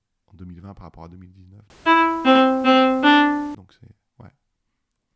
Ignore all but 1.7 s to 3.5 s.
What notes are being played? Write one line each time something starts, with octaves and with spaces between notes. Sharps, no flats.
E4
C4
C4
D4